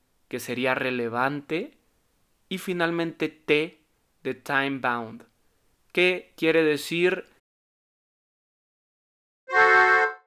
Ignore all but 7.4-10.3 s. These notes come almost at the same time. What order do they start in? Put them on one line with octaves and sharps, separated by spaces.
C5 F#4 A4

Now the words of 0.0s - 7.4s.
que sería relevante, y finalmente T de time bound, que quiere decir